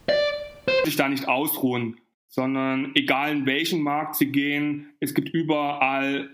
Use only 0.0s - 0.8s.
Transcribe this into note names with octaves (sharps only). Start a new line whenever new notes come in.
D5
C5